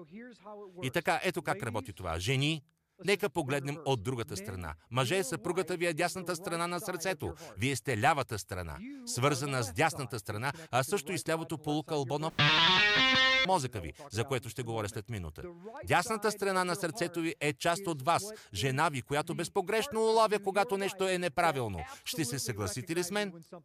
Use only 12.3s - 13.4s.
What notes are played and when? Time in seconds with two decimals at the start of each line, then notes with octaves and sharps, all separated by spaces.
12.40 D3
12.48 D#3
12.58 E3
12.67 F#3
12.77 G#3
12.96 C4
13.15 C4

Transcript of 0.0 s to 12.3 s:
И така, ето как работи това. Жени, Нека погледнем от другата страна. Мъже, съпругата ви е дясната страна на сърцето. Вие сте лявата страна, свързана с дясната страна, а също и с лявото полукълбо на